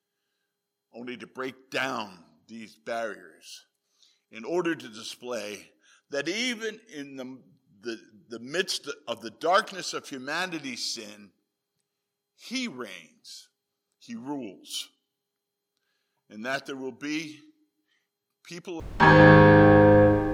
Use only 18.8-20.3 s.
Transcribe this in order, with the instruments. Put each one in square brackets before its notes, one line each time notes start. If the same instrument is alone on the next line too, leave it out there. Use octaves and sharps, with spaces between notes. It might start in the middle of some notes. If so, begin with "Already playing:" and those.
[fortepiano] D#2 D#3 [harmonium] G#2